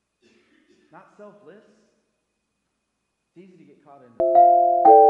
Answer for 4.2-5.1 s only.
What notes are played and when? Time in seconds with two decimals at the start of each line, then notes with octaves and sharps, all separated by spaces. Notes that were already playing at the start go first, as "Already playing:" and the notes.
Already playing: F4 C5 E5
4.35 F5
4.85 E4 A4 D5 G5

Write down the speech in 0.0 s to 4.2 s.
not selfless? It's easy to get caught into